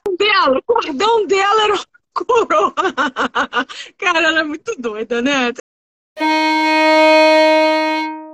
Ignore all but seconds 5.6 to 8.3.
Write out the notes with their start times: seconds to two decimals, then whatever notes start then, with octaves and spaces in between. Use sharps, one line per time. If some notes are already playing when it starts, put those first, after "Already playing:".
6.19 D#4 D#5